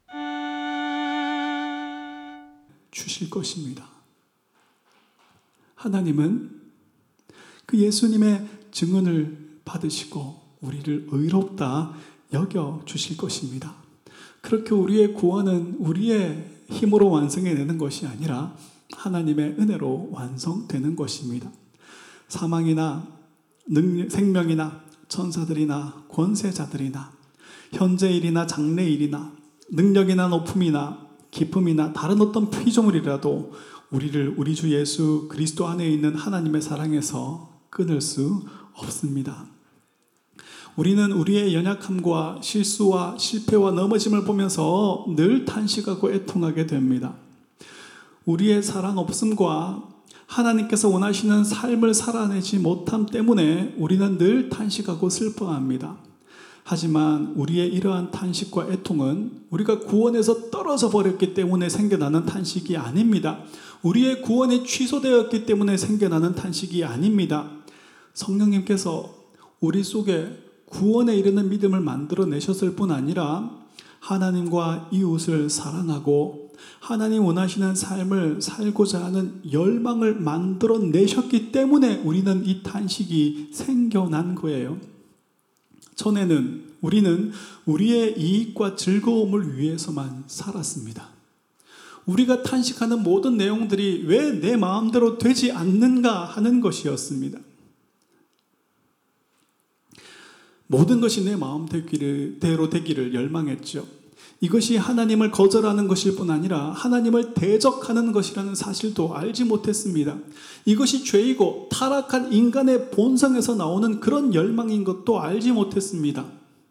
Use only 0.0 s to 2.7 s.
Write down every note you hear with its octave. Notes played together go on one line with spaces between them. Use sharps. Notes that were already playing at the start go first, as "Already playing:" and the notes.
D4 F#5